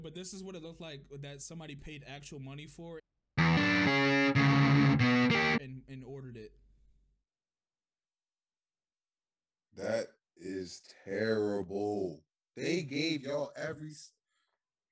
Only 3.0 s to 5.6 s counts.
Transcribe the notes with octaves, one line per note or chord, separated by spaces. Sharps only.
E2
F#2 D4
C#4 G#4
D2 C#3
B2 B3
A#3 G4